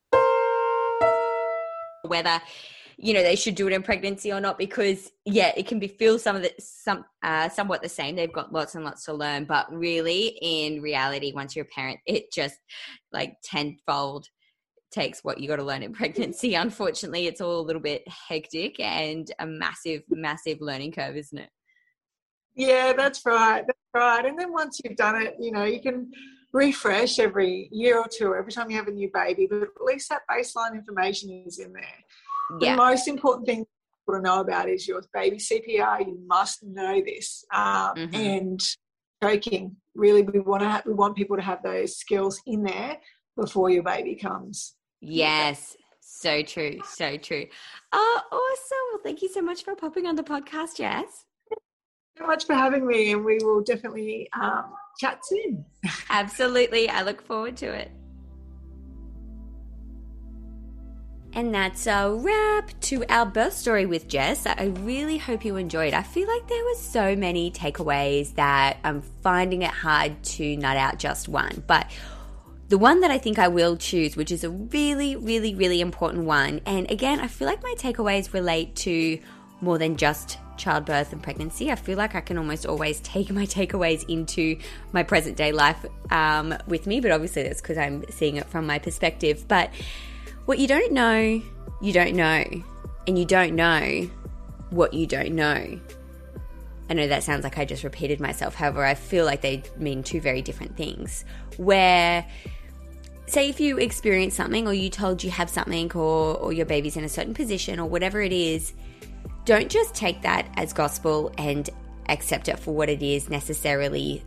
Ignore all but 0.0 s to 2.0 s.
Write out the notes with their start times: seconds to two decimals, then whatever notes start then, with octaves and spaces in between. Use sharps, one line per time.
0.13 A#4 C5
1.01 E5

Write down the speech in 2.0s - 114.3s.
whether, you know, they should do it in pregnancy or not because, yeah, it can be feel some of the, some, uh, somewhat the same. They've got lots and lots to learn. But really, in reality, once you're a parent, it just like tenfold takes what you got to learn in pregnancy. Unfortunately, it's all a little bit hectic and a massive, massive learning curve, isn't it? Yeah, that's right. That's right. And then once you've done it, you know, you can refresh every year or two, every time you have a new baby, but at least that baseline information is in there. Yeah. The most important thing to know about is your baby CPR. You must know this. Um, mm-hmm. And choking, really, we want to have, we want people to have those skills in there before your baby comes. Yes. So true. So true. Oh, awesome. Well, thank you so much for popping on the podcast, Jess. Much for having me, and we will definitely um, chat soon. Absolutely. I look forward to it. And that's a wrap to our birth story with Jess. I really hope you enjoyed. I feel like there were so many takeaways that I'm finding it hard to nut out just one. But the one that I think I will choose, which is a really, really, really important one. And again, I feel like my takeaways relate to more than just childbirth and pregnancy. I feel like I can almost always take my takeaways into my present day life um, with me, but obviously that's because I'm seeing it from my perspective. But what you don't know, you don't know, and you don't know what you don't know. I know that sounds like I just repeated myself, however, I feel like they mean two very different things. Where say if you experience something or you told you have something or, or your baby's in a certain position or whatever it is don't just take that as gospel and accept it for what it is necessarily